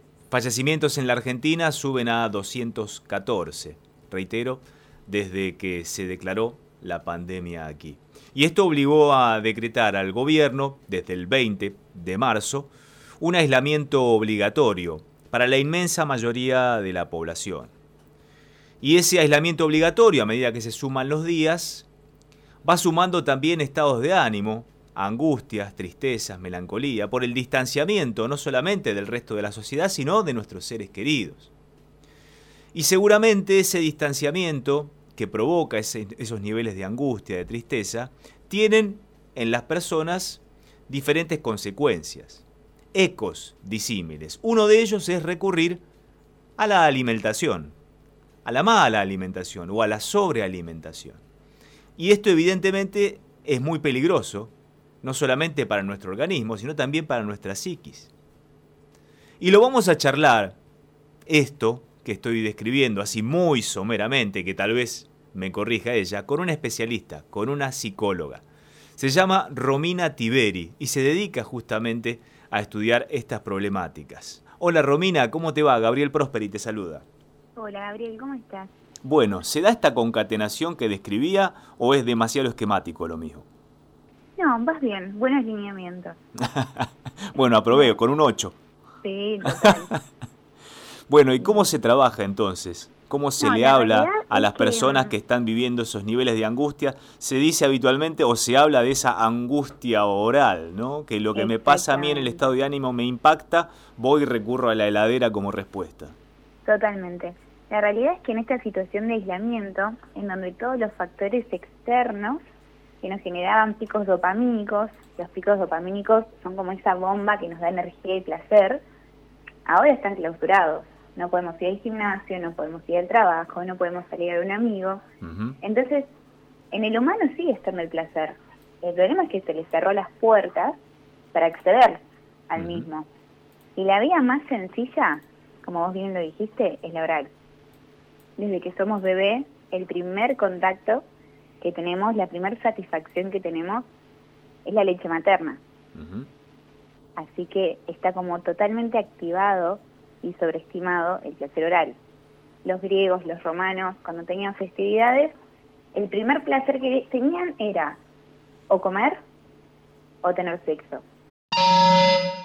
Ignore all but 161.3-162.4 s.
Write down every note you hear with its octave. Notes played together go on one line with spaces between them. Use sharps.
C#5 A#5